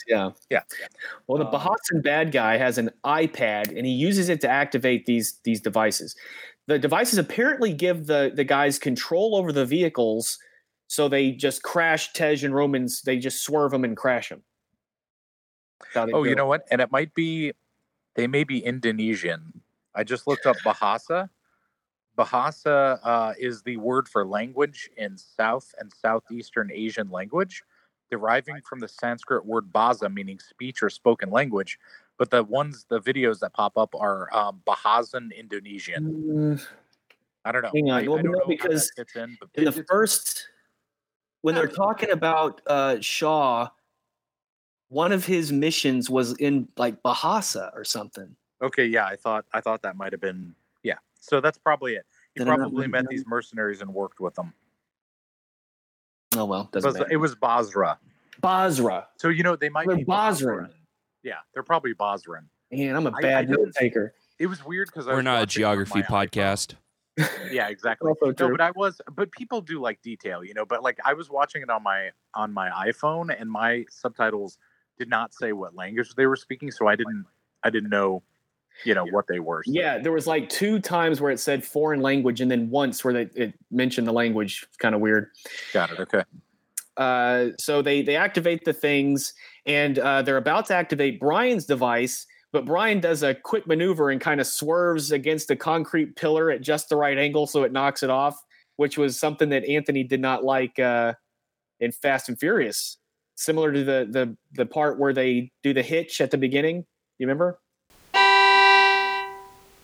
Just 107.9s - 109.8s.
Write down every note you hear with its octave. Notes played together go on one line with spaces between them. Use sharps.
G4 B5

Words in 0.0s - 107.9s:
Yeah. Yeah. Well, the Um, Bahasan bad guy has an iPad and he uses it to activate these these devices. The devices apparently give the the guys control over the vehicles, so they just crash Tej and Romans. They just swerve them and crash them. Oh, you know what? And it might be, they may be Indonesian. I just looked up Bahasa. Bahasa uh, is the word for language in South and Southeastern Asian language, deriving from the Sanskrit word baza, meaning speech or spoken language. But the ones, the videos that pop up are um, Bahasan Indonesian. Mm, I don't know. Hang on. I, Well, I don't no, know because how that fits in. In the it's- first, when they're talking about uh, Shaw, one of his missions was in like Bahasa or something. okay, yeah, I thought I thought that might have been yeah. So that's probably it. He Did probably met it these mercenaries and worked with them. Oh well, It doesn't was, matter. it was Basra. Basra. So you know they might They're be Basran. Yeah, they're probably Basran. Man, I'm a bad didn't- note taker. It was weird because We're not a geography podcast. Yeah, exactly. Also No, but I was, but people do like detail, you know. But like I was watching it on my on my iPhone, and my subtitles did not say what language they were speaking, so I didn't I didn't know, you know, what they were. So- Yeah, there was like two times where it said foreign language, and then once where they, it mentioned the language. Kind of weird. got it. Okay. Uh, so they they activate the things, and uh, they're about to activate Brian's device, but Brian does a quick maneuver and kind of swerves against a concrete pillar at just the right angle, so it knocks it off. Which was something that Anthony did not like uh, in Fast and Furious. Similar to the the the part where they do the hitch at the beginning. You remember?